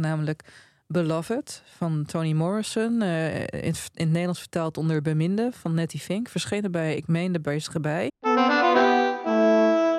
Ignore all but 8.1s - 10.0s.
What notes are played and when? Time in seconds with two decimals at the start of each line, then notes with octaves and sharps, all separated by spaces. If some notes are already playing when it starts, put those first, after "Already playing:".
8.25 B3 A4
8.37 C4
8.49 D4
8.62 F4
8.75 C4 E4 G4
9.25 A3 E4